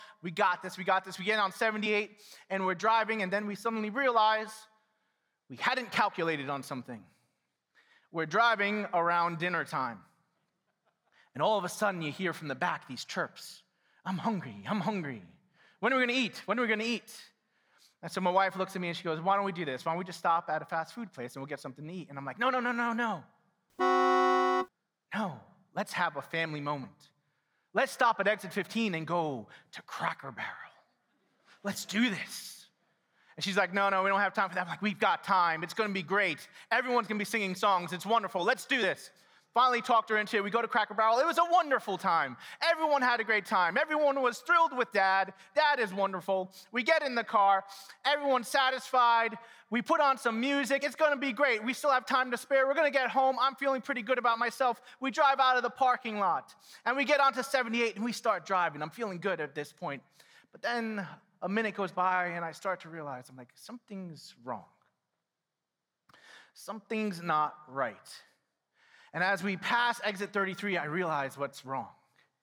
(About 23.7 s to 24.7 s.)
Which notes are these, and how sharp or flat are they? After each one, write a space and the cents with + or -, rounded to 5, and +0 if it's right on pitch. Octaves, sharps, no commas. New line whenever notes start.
C4 +0 F#4 -5 B5 +0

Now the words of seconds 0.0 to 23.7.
We got this. We got this. We get on 78, and we're driving, and then we suddenly realize we hadn't calculated on something. We're driving around dinner time. And all of a sudden, you hear from the back these chirps. I'm hungry. I'm hungry. When are we going to eat? When are we going to eat? And so my wife looks at me and she goes, Why don't we do this? Why don't we just stop at a fast food place and we'll get something to eat? And I'm like, No, no, no, no, no.